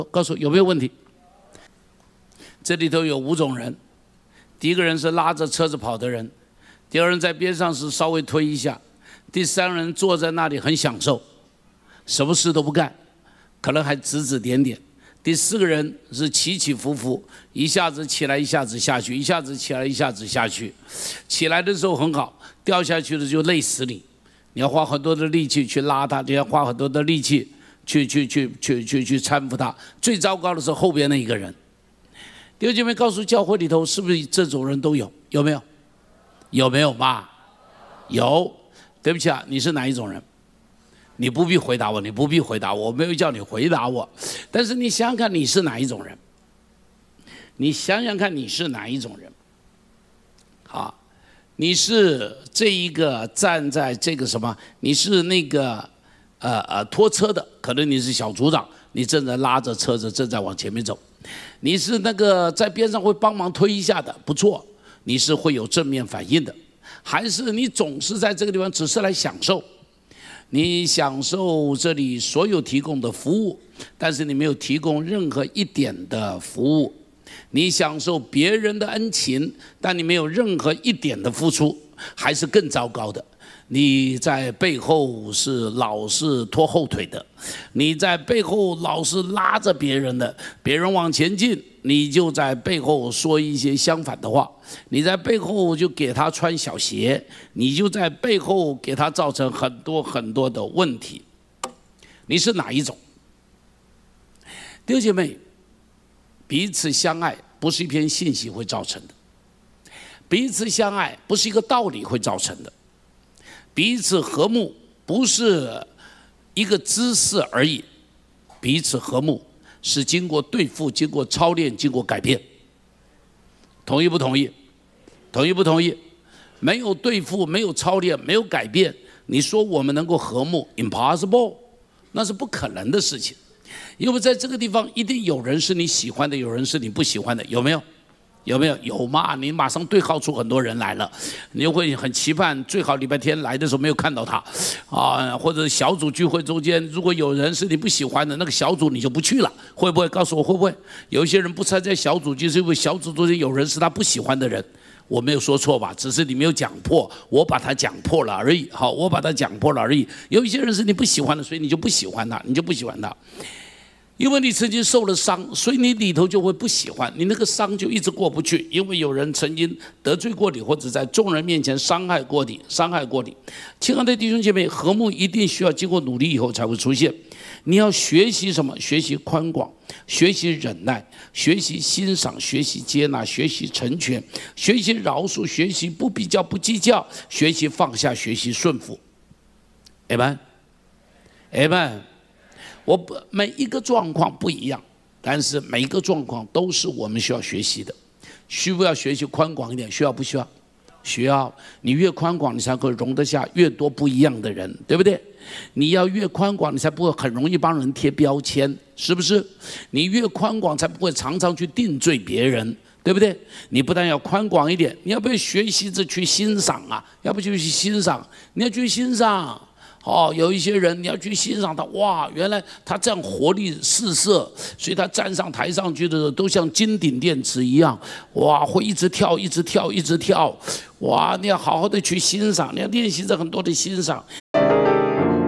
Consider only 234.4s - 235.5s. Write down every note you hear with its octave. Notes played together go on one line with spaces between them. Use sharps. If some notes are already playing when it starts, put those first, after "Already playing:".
C3 D#3 G#3 C#4 D5 E5
G#4 A#4
G4 A4
F#2 D3 F3 A#3